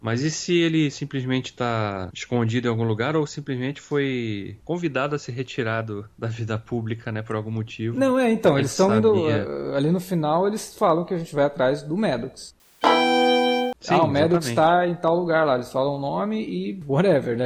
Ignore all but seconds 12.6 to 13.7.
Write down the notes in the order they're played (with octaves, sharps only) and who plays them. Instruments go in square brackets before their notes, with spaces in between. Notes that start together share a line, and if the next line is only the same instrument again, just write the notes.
[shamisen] E3 E4 B5 [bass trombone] B3 [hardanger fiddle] G5